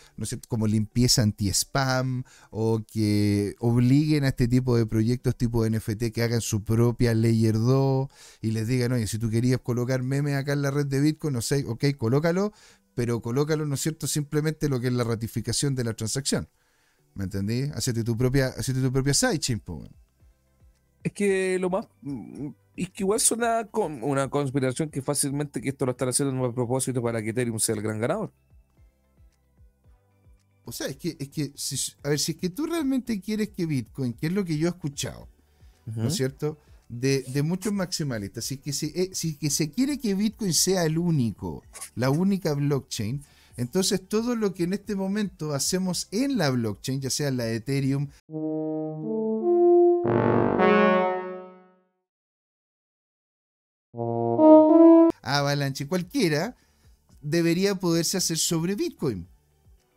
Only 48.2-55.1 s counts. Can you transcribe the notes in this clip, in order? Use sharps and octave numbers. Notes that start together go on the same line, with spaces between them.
D#3
A3
F4
G1 A#2
F#3 G#3
A#2
D#4
E4